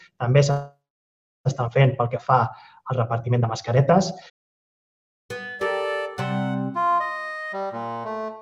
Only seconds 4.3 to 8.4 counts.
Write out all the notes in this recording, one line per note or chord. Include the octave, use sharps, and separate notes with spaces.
B3
G4 A4 A#4 D5
C3 G3 C4 F#5
F4
D#5
G3
A#2
A3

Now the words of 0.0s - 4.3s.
També s'ha estan fent pel que fa al repartiment de mascaretes